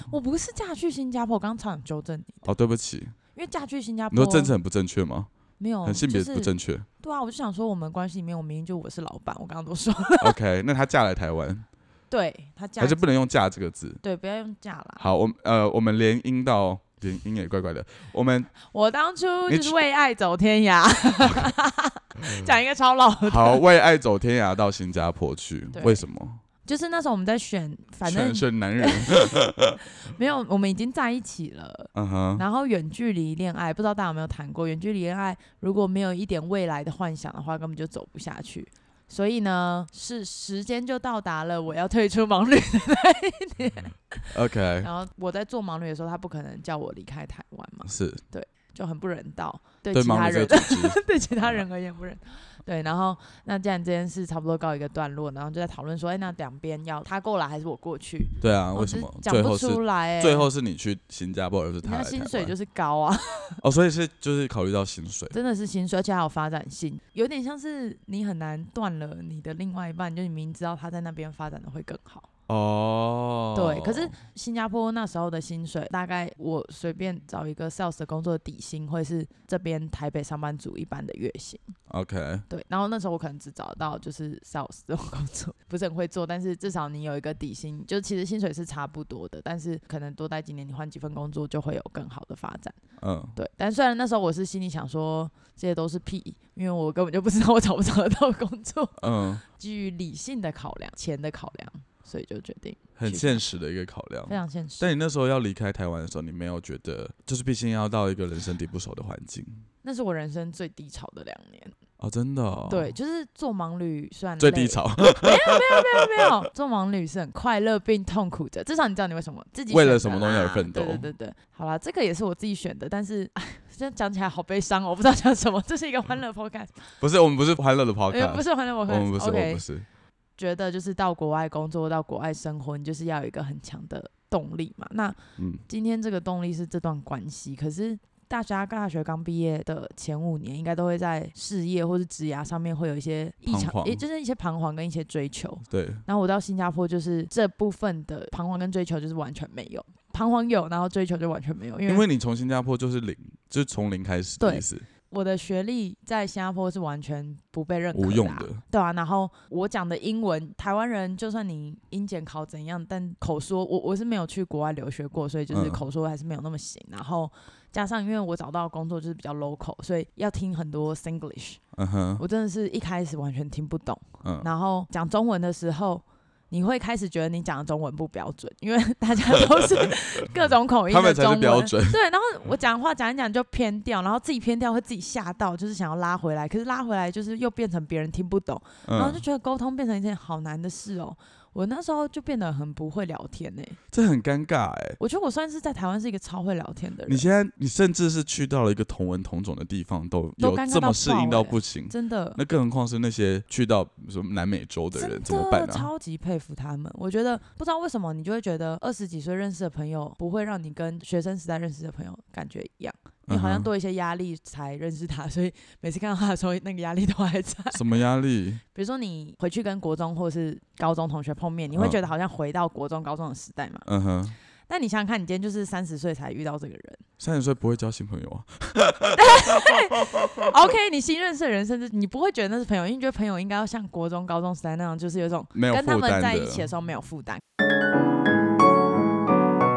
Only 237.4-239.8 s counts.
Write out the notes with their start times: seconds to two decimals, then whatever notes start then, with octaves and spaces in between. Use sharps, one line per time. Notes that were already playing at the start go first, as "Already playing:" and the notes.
237.59 D3 G#3 C#4 A6
237.70 G#6
237.81 F#6
237.92 C#3 E3 B3 D4
238.26 A2 E3 G#3 G#6
238.59 D3 F#3 A3 C#4 C#6
238.93 A2 E3 G#3
239.27 D3 F#3 B3 D6
239.61 B2 C#6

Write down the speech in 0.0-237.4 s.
我不是嫁去新加坡，我刚刚差点纠正你，哦，对不起，因为嫁去新加坡你，说政治很不正确吗？没有，很性别不正确。对啊，我就想说，我们关系里面，我明明就我是老板，我刚刚都说了，OK，那她嫁来台湾，对她嫁还是不能用“嫁”这个字？对，不要用嫁啦。好，我们呃，我们联姻到联姻也怪怪的。我们 我当初就是为爱走天涯，讲一个超老的，好为爱走天涯到新加坡去，为什么？就是那时候我们在选，反正选选男人，没有，我们已经在一起了。嗯哼，然后远距离恋爱，不知道大家有没有谈过？远距离恋爱如果没有一点未来的幻想的话，根本就走不下去。所以呢，是时间就到达了我要退出盲旅的那一年。OK，然后我在做盲旅的时候，他不可能叫我离开台湾嘛，是对就很不人道，对对其他人 对其他人而言不人。对，然后那既然这件事差不多告一个段落，然后就在讨论说，哎，那两边要他过来还是我过去？对啊，为什么讲不出来？哎，最后是你去新加坡，而是他那薪水就是高啊。哦，所以是就是考虑到薪水，真的是薪水，而且还有发展性，有点像是你很难断了你的另外一半，就你明知道他在那边发展的会更好。哦，对，可是新加坡那时候的薪水，大概我随便找一个 sales 的工作的底薪，会是这边台北上班族一般的月薪。OK，对，然后那时候我可能只找到就是 sales 这种工作，不是很会做，但是至少你有一个底薪，就其实薪水是差不多的，但是可能多待几年，你换几份工作就会有更好的发展。嗯，对，但虽然那时候我是心里想说这些都是屁，因为我根本就不知道我找不找得到工作。嗯， 基于理性的考量、钱的考量，所以就决定很现实的一个考量非。常现实。但你那时候要离开台湾的时候，你没有觉得，就是毕竟要到一个人生地不熟的环境那是我人生最低潮的两年。哦，真的、哦，对，，就是做盲旅虽然最低，潮，没有没有没有没有做盲旅是很快乐并痛苦的。至少你知道你为什么自己为了什么东西而奋斗对对对对，好啦，这个也是我自己选的，但是哎，现在讲起来好悲伤哦，我不知道讲什么。这是一个欢乐 podcast，不是我们不是欢乐的呃 podcast，不是欢乐我 podcast，们不是，我们不是，觉得就是到国外工作、到国外生活，你就是要有一个很强的动力嘛。那嗯，今天这个动力是这段关系，可是大家大学刚毕业的前五年，应该都会在事业或是职涯上面会有一些异常，也就是一些彷徨跟一些追求。对，然后我到新加坡，就是这部分的彷徨跟追求就是完全没有，彷徨有，然后追求就完全没有，因为因为你从新加坡就是零，就是从零开始的对意思，我的学历在新加坡是完全不被认可啊无用的，对啊，然后我讲的英文，台湾人就算你英检考怎样，但口说我我是没有去国外留学过，所以就是嗯口说还是没有那么行。然后 加上因为我找到的工作就是比较 local，所以要听很多 Singlish，嗯哼，我真的是一开始完全听不懂。嗯，然后讲中文的时候。你会开始觉得你讲的中文不标准，因为 大家都是各种口音的 中文，是标准，对，然后我讲话讲一讲就偏掉，然后自己偏掉会自己吓到，就是想要拉回来，可是拉回来就是又变成别人听不懂，然后就嗯，觉得沟通变成一件好难的事哦。我那时候就变得很不会聊天呢、这很尴尬哎。我觉得我算是在台湾是一个超会聊天的人，你现在，你甚至是去到了一个同文同种的地方，都有这么适应到不行，真的那更何况是那些去到什么南美洲的人，怎么办呢啊？超级佩服他们。我觉得不知道为什么，你就会觉得二十几岁认识的朋友不会让你跟学生时代认识的朋友感觉一样，你好像多一些压力才认识他，所以每次看到他的时候，那个压力都还在。什么压力？比如说你回去跟国中或是高中同学碰面，你会觉得好像回到国中、高中的时代嘛？嗯哼，但你想想看，你今天就是三十岁才遇到这个人。三十岁不会交新朋友啊？OK，你新认识的人，甚至你不会觉得那是朋友，因为你觉得朋友应该要像国中、高中时代那样，就是有一种跟他们在一起的时候没有负担。